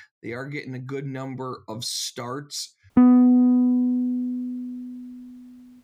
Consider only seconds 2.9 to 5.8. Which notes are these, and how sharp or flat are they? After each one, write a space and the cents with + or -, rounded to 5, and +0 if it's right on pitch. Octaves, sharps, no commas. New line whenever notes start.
B3 +15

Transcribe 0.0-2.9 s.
They are getting a good number of starts.